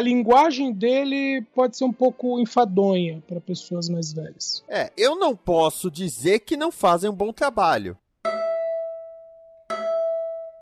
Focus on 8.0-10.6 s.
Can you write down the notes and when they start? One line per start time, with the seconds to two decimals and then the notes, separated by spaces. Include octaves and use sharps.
8.25 E5
9.70 E5